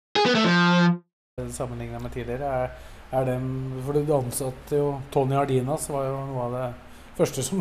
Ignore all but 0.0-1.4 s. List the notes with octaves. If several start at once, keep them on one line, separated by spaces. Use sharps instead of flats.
G#4
B3
A3
F3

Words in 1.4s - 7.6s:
sammenlignet med tidligere? Er, er dem, for Du ansatte jo Tony Ardinas, var jo noe av det første som